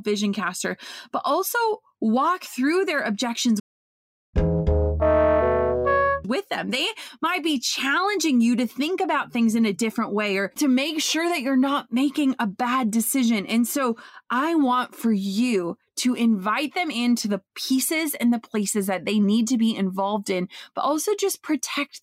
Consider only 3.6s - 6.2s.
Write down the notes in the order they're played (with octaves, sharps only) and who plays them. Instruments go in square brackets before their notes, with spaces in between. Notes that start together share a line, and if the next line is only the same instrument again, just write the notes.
[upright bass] E2 E3 [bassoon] G#2
[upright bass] D#2 [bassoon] G#2
[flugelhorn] A3 [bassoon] D#4
[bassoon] B2
[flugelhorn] C#5